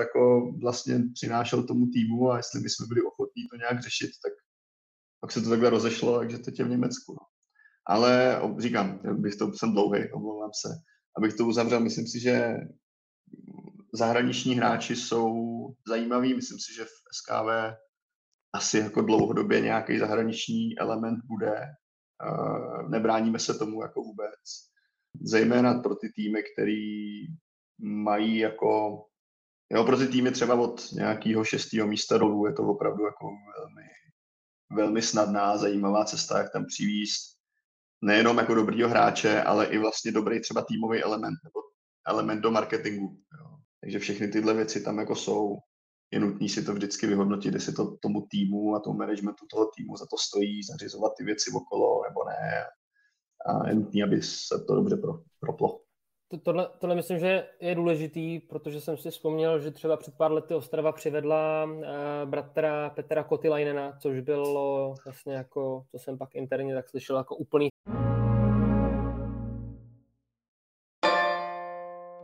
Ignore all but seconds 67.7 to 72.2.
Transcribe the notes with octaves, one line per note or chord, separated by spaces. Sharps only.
A#1 A#2 G#3 A#3 C#4
F3 D5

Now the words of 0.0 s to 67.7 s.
jako vlastně přinášel tomu týmu a jestli my jsme byli ochotní to nějak řešit, tak pak se to takhle rozešlo, takže teď je v Německu. No. Ale říkám, bych to, jsem dlouhý, omlouvám se, abych to uzavřel, myslím si, že zahraniční hráči jsou zajímaví, myslím si, že v SKV asi jako dlouhodobě nějaký zahraniční element bude. Nebráníme se tomu jako vůbec zejména pro ty týmy, který mají jako, jo, pro ty týmy třeba od nějakého šestého místa dolů je to opravdu jako velmi, velmi snadná, zajímavá cesta, jak tam přivíst nejenom jako dobrýho hráče, ale i vlastně dobrý třeba týmový element nebo element do marketingu. Jo. Takže všechny tyhle věci tam jako jsou. Je nutný si to vždycky vyhodnotit, jestli to tomu týmu a tomu managementu toho týmu za to stojí, zařizovat ty věci okolo nebo ne a je nutné, aby se to dobře pro, proplo. Tohle, tohle myslím, že je důležitý, protože jsem si vzpomněl, že třeba před pár lety Ostrava přivedla uh, bratra Petra Kotilajnena, což bylo vlastně jako, co jsem pak interně tak slyšel, jako úplný